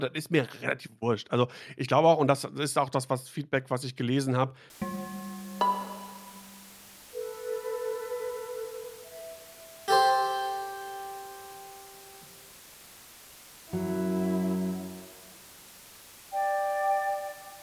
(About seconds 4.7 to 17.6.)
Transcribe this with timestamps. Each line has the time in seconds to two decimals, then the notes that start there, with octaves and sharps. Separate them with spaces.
4.82 G3
5.61 B5
7.13 A4 B4
9.05 E5
9.88 G4 A4 C5
13.73 F#2 F#3 E4
16.31 D5 G5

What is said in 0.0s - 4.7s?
Das ist mir relativ wurscht. Also, ich glaube auch und das ist auch das was Feedback, was ich gelesen habe